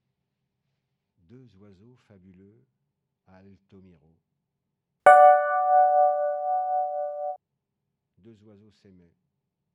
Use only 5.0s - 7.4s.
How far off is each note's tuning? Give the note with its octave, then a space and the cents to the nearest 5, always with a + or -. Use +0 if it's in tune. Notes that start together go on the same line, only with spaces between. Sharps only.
D5 +0 F#5 +0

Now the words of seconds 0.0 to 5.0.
Deux oiseaux fabuleux à Altomiro.